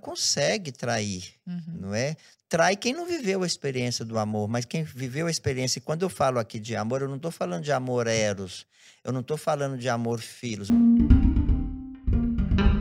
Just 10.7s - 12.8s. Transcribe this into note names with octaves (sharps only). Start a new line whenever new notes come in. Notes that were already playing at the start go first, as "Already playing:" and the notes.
Already playing: A#3
D4
C4
D#4
D4
C4
C4
A#3
G3
G#3
G3
G#3